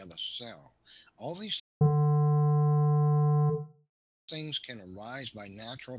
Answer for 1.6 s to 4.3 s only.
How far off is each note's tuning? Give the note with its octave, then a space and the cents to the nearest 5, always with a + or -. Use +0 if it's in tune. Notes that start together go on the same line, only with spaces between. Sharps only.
D3 +20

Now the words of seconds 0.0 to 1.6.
of a cell, all these